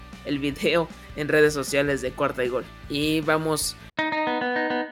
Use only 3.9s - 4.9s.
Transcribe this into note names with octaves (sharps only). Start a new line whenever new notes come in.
D#4
D#4
B3
B3
D#4
B3